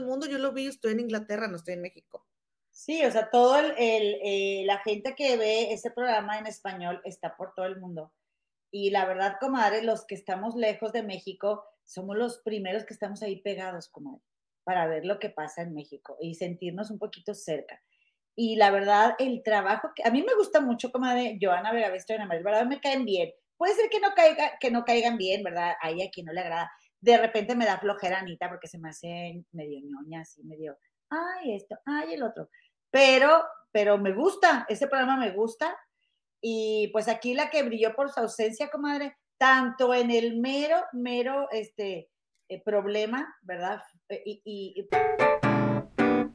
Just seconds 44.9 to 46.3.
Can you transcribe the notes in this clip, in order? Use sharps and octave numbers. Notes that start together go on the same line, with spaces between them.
G#4 A4 F#5
A4 C5 D5 F5 A5
B2 D3 G#3 C#4 D4 E4
A#3 B3 D4 G4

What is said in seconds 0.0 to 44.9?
mundo. Yo lo vi, estoy en Inglaterra, no estoy en México. Sí, o sea, todo el, eh, la gente que ve ese programa en español está por todo el mundo. Y la verdad, comadre, los que estamos lejos de México, somos los primeros que estamos ahí pegados, comadre, para ver lo que pasa en México y sentirnos un poquito cerca. Y la verdad, el trabajo que a mí me gusta mucho, comadre, Joana Vegavesto y Ana María, verdad me caen bien. Puede ser que no, caiga, que no caigan bien, ¿verdad? Hay a quien no le agrada, de repente me da flojera Anita porque se me hace medio ñoña, así medio, ay, esto, ay, el otro. Pero, pero me gusta, ese programa me gusta. Y pues aquí la que brilló por su ausencia, comadre, tanto en el mero, mero, este, eh, problema, ¿verdad? Eh, y,